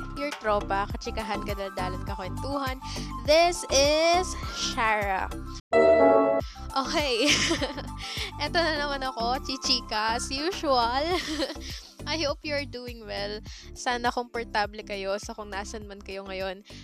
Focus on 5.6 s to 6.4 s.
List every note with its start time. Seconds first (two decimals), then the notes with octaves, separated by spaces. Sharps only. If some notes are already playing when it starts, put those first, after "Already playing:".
5.72 D#2 E5
5.98 D3 F#3 A3 C#4